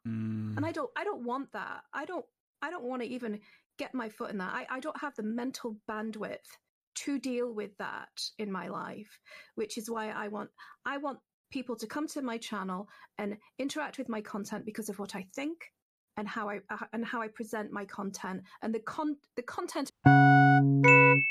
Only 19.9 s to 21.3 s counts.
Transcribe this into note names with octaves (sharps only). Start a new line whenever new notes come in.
C#3 F#5
B4 C#7 E7